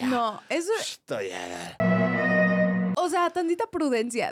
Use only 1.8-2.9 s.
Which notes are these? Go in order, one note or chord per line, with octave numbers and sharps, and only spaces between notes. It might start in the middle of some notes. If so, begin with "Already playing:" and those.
Already playing: A#2 F#3 B3 E5
D#5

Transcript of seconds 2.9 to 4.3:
O sea, tantita prudencia.